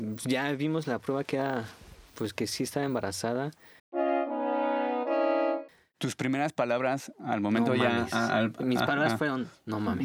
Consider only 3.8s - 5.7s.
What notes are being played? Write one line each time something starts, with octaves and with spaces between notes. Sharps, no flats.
C#4 F4 D#5
B3 C#4 D#4
C#4 D4 E4 A#4 C#5 D#5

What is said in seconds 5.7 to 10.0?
Tus primeras palabras al momento No ya... mames. a- al- Mis palabras fueron, no mames.